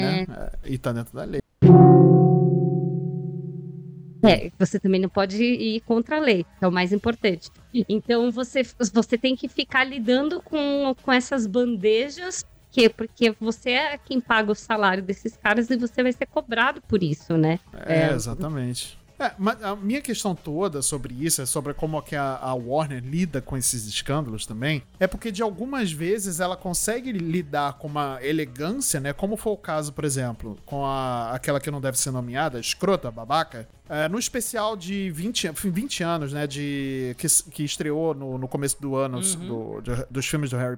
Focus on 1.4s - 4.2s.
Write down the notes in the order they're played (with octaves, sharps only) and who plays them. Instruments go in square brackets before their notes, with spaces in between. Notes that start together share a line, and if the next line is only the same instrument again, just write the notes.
[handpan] C#3 E3 F3 F4 F#4